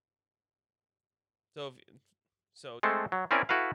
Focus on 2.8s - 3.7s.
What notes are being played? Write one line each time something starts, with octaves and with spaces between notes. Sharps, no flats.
G#3 A3 C4 A4
F#3
C4 C#4 E4 A#4 D5 G#5
E4 F#4 A4 B4 F5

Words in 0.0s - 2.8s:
So if so